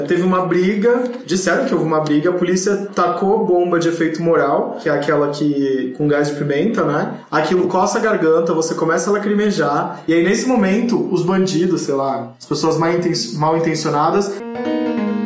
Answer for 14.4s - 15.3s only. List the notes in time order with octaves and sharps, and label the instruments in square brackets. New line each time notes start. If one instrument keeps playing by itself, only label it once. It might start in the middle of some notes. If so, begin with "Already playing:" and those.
Already playing: [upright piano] A#3
B3
D#4
A#3
G#3
A#3